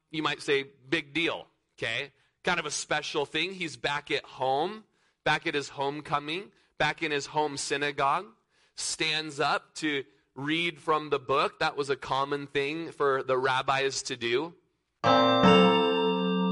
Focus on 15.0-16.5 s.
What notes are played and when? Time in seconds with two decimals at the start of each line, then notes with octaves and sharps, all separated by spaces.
15.04 A#2 C4 D6 G6
15.43 F#3 A4 A#5 F7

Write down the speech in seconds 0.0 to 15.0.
you might say, big deal. Okay? Kind of a special thing. He's back at home, back at his homecoming, back in his home synagogue, stands up to read from the book. That was a common thing for the rabbis to do.